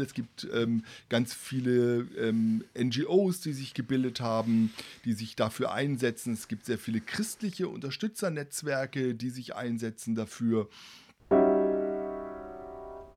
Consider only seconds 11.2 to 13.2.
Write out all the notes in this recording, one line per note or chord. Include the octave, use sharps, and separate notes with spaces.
G3 C#4 D#4 F#4 C#5 E5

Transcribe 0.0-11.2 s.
Es gibt ähm, ganz viele ähm, NGOs, die sich gebildet haben, die sich dafür einsetzen. Es gibt sehr viele christliche Unterstützernetzwerke, die sich einsetzen dafür.